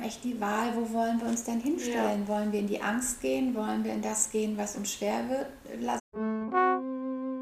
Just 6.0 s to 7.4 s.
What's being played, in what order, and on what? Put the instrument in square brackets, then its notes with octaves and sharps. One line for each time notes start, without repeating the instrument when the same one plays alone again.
[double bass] A3
[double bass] C4 [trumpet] F#4